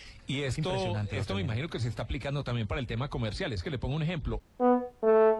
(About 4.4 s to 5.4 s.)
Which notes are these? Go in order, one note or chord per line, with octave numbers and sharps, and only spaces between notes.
B3
A3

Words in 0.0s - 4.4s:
Y Es esto, impresionante lo esto me imagino que se está aplicando también para el tema comercial. Es que le pongo un ejemplo.